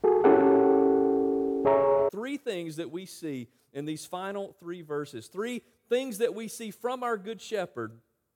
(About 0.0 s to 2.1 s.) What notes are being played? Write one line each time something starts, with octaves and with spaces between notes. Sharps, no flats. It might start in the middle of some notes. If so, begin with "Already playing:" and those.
F#4 G#4 A4
C#4 E4 G4 A4 A#4 F#5
G#4 C#5 E5 A#5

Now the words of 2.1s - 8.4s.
three things that we see in these final three verses. Three things that we see from our good shepherd,